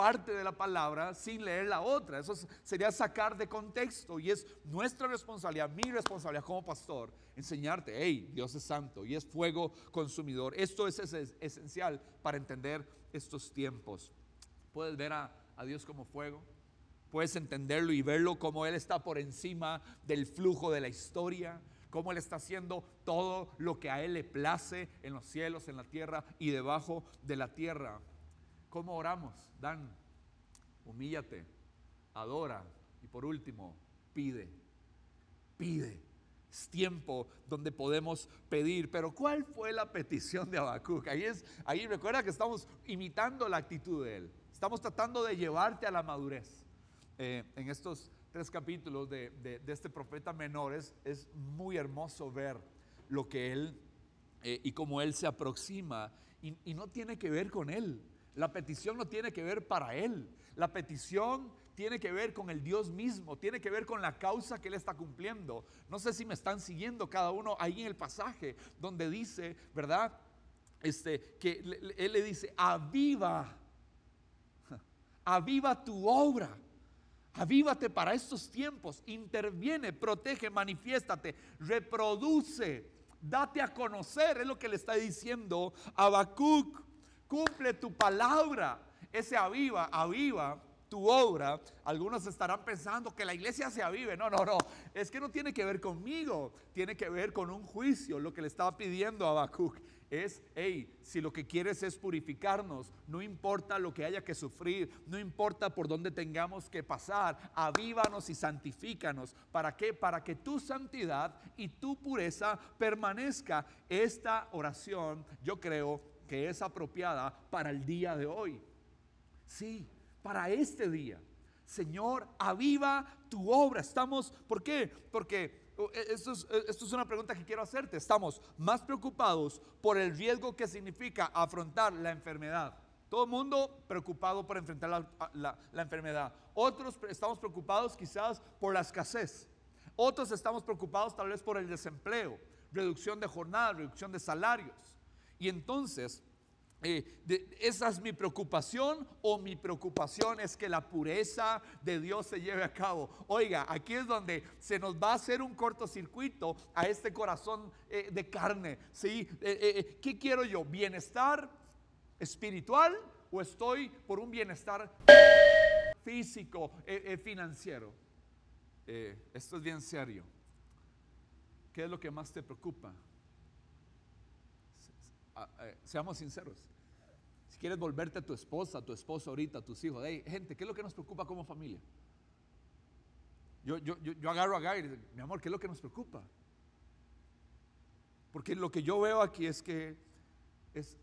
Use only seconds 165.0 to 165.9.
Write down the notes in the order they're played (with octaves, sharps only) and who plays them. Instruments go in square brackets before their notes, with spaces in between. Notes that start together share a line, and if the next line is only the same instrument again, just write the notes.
[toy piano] D5 [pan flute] D#5